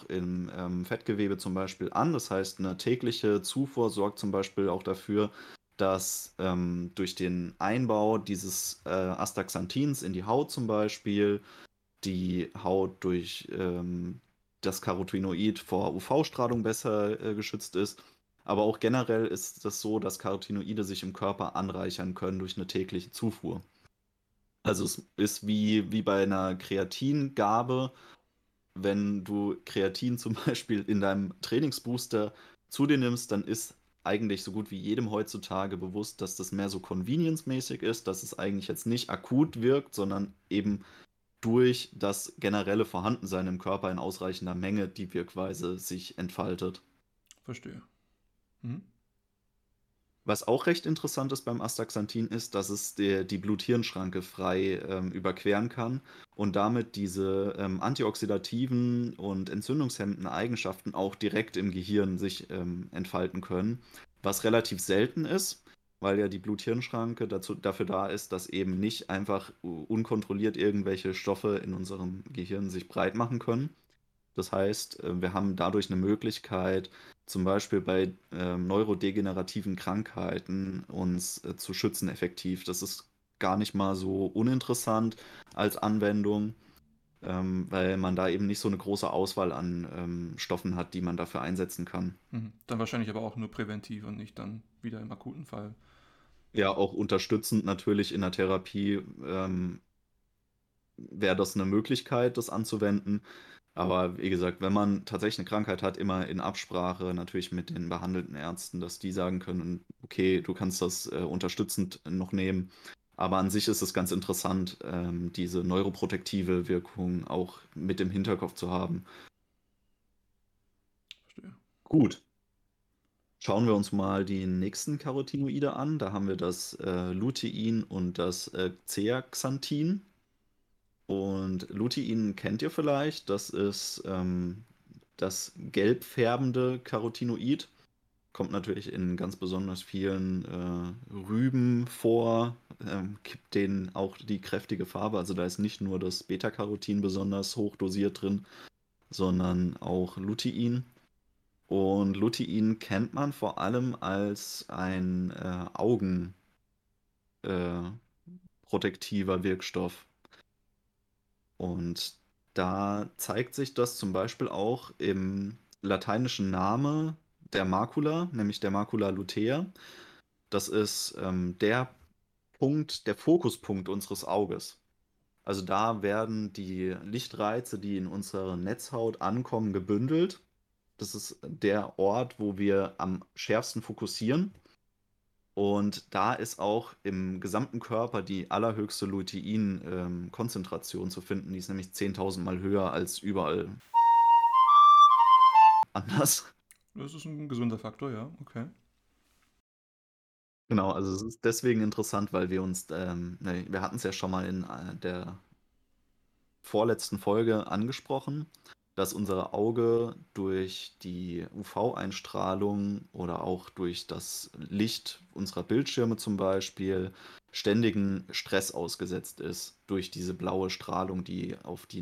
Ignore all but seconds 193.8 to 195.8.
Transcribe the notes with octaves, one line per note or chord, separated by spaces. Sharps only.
A#5
C6
D6
C6
A#5
C6
C6
A5